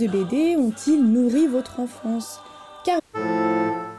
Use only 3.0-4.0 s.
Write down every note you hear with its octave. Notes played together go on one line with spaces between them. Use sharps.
A2 F3 A4